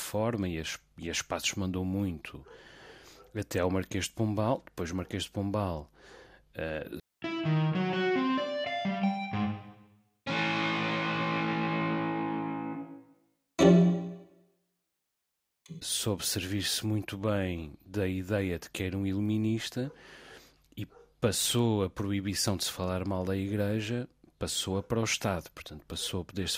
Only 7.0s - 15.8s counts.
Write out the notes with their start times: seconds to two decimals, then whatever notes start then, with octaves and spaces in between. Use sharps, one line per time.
7.24 E4
7.45 D#3
7.75 F#3
7.93 F#4
8.16 C4
8.38 D5
8.67 F5
8.85 G3
9.03 G5
9.33 G#2
10.27 E3 C#4
13.59 F3 G3 C#4 E4